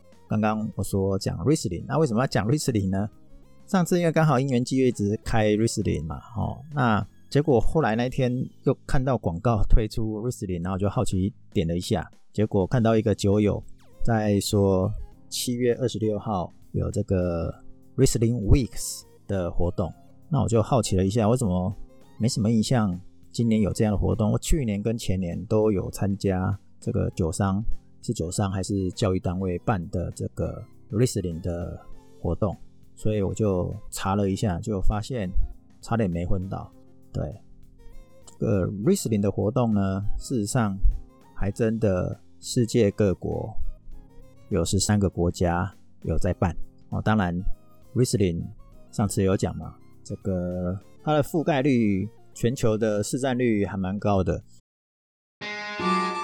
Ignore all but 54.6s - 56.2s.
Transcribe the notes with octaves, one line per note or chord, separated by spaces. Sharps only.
G#3
F#3 F4 A5 D6